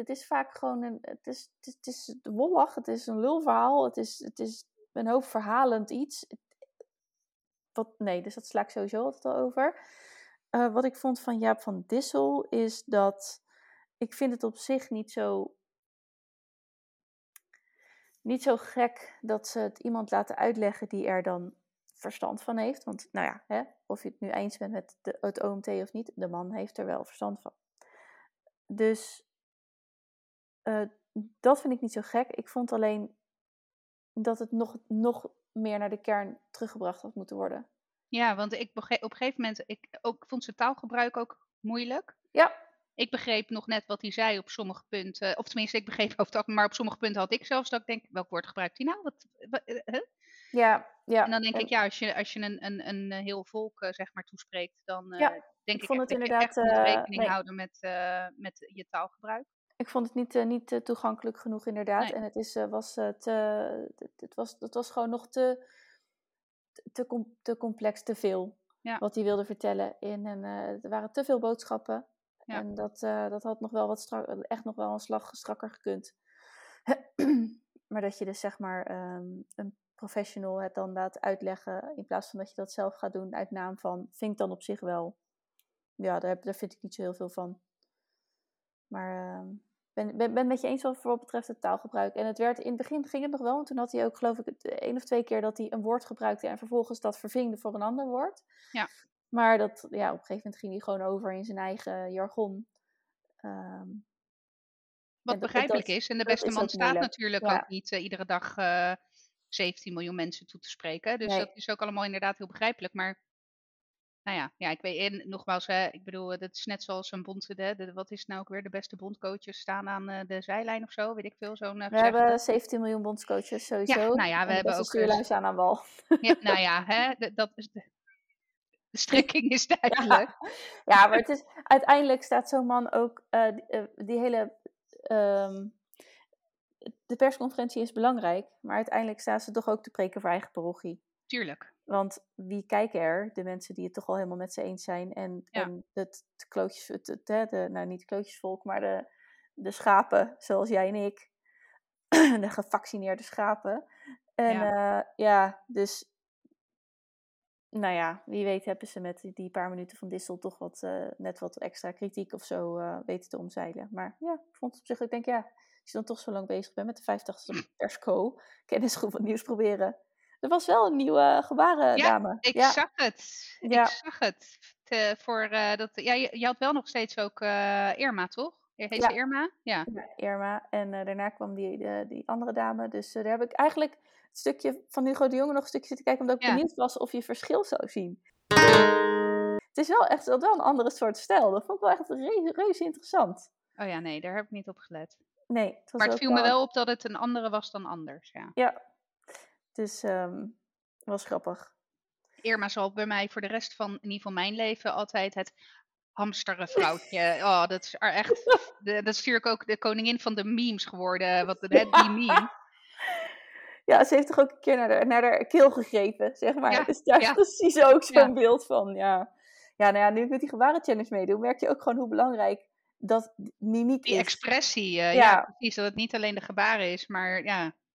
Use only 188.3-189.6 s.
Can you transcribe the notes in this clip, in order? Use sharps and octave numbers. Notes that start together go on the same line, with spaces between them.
G#3
D#4
A#2
A3
G#3